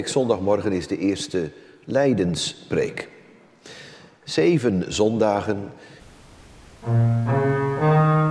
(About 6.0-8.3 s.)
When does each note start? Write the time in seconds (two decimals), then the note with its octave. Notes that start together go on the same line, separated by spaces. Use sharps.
6.83 A#2
7.26 C#3
7.79 D#3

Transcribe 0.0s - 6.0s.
week zondagmorgen is de eerste lijdenspreek. Zeven zondagen